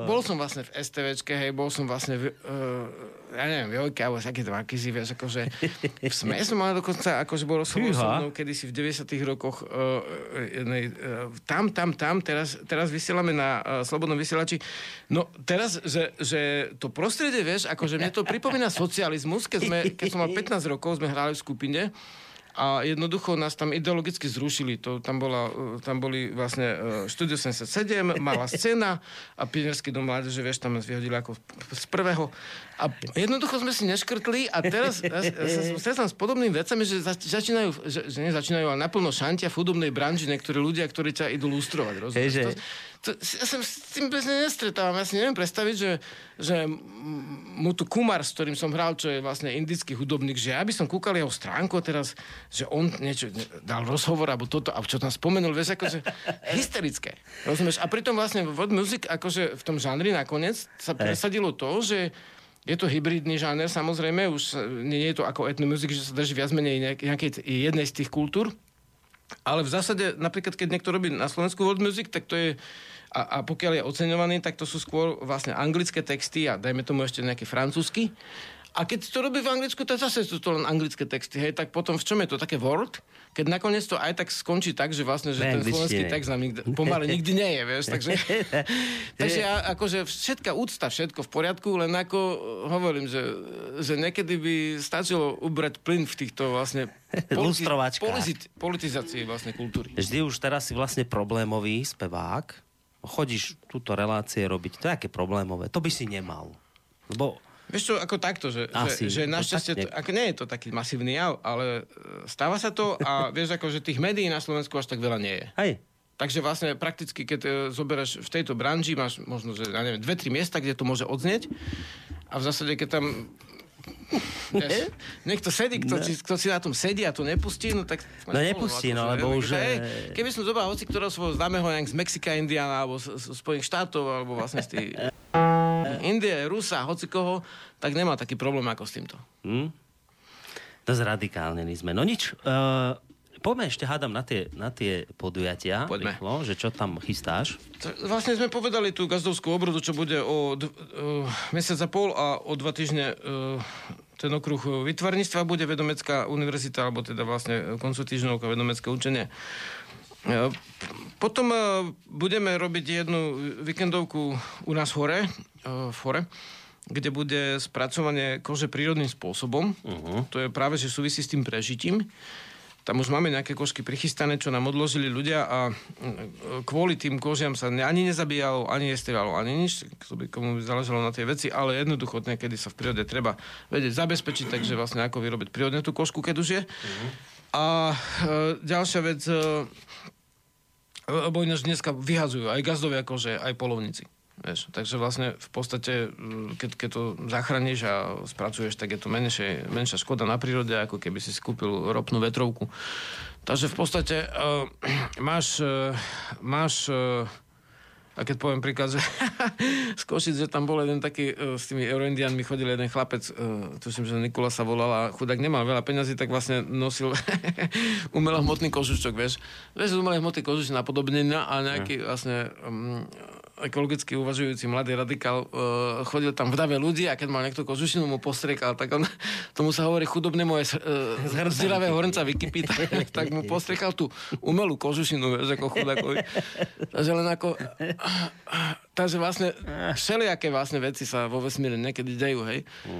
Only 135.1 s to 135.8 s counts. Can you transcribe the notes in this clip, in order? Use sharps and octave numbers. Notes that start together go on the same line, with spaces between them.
E3